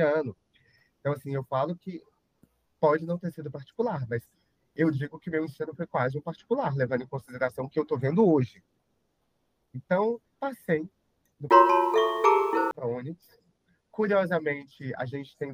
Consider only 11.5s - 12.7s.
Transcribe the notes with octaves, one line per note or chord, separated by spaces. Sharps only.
F4 F#4 A#4 C#5 A#5 C6
A5 C6
A4 E5 C#6
G4 G#4 A#4 A5 A#5 D6
E4 A#4 C5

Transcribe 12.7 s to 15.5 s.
ProUni. Curiosamente, a gente tem